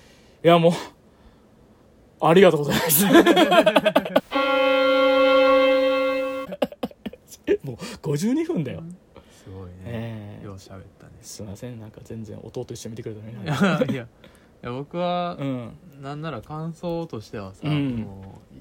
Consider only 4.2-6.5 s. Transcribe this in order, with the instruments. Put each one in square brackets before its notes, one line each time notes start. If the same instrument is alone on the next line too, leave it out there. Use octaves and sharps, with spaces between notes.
[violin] C#4 C5